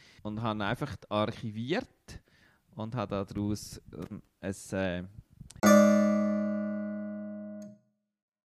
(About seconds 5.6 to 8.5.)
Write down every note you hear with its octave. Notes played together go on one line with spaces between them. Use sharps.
G#2 D5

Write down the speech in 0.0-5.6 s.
und habe einfach archiviert und habe daraus ähm, ein, äh,